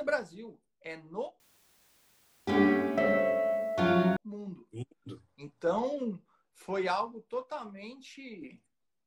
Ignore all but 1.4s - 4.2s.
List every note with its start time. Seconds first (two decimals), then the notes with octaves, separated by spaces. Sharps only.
2.47 A3 A#3 C#4 D4 G4 F#5
2.98 A3 C5 C#5 E5
3.78 F3 F#3 C#4 F4